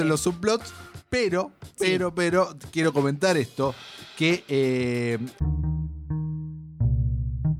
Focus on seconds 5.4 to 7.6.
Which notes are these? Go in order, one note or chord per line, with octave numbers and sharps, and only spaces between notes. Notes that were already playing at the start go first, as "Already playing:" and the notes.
D2 D3 D#3
D#3
D#3
C2 A#2
D#3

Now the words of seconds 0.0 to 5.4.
en los subplots, pero, pero, pero, quiero comentar esto, que eh,